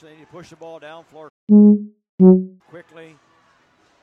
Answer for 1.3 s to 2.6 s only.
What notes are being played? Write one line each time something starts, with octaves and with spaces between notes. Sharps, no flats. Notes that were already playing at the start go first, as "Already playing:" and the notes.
G#3
F#3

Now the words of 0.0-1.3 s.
they need to push the ball down floor